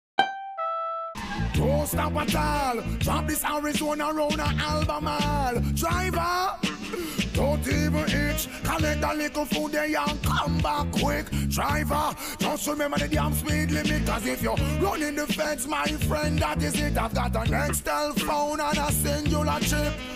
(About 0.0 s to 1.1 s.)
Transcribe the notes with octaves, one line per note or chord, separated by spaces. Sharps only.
G5
E5